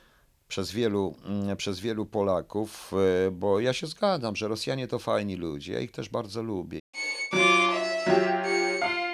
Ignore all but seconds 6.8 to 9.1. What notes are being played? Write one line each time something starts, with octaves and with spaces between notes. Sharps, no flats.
C#7
F#3 F4 D6
E5
F#3 F4 G4
C#7
F4 F5